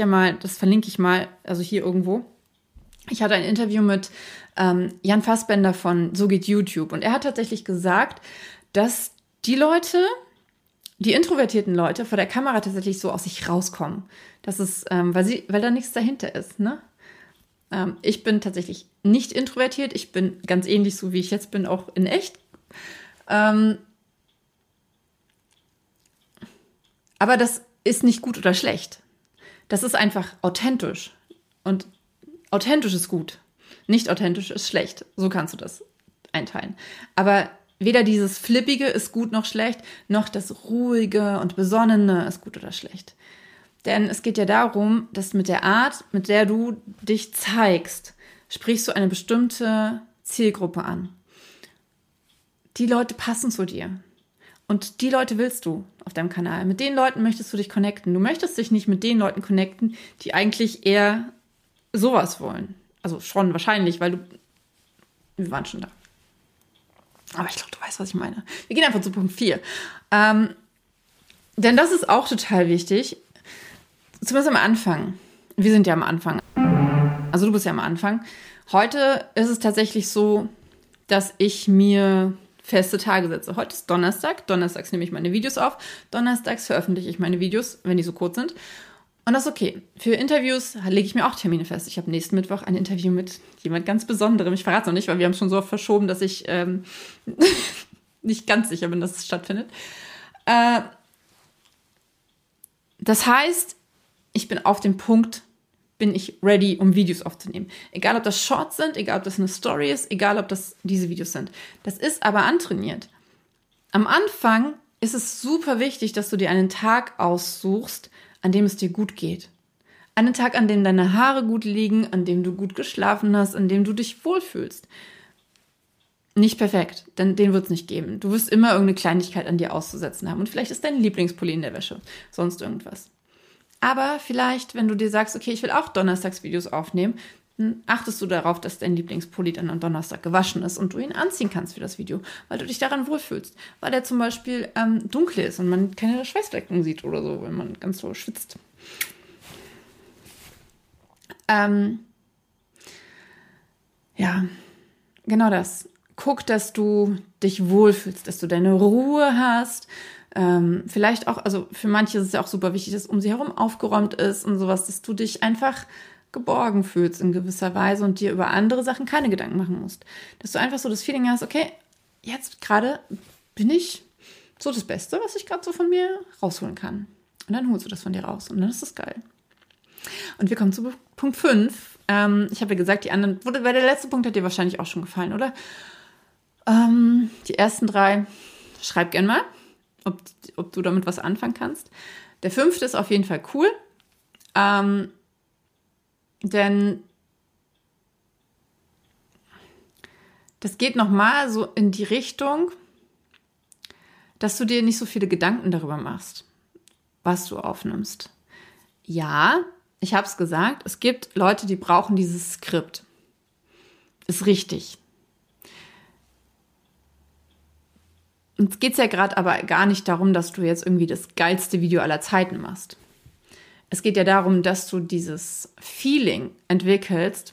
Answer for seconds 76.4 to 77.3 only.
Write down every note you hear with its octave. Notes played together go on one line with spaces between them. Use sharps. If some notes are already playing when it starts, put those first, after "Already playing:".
C4
F3
D3
C#4
D3